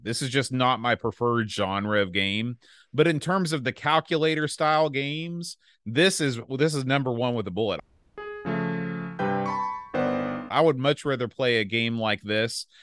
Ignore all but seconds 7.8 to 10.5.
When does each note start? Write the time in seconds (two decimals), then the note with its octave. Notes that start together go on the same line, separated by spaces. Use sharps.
8.18 G#4
8.45 C#3 F3 A3
9.19 G2 C3 G3 B4 G5 G6
9.46 A5 B5 C#6
9.94 G1 D#3 B3 C5 D5 F#5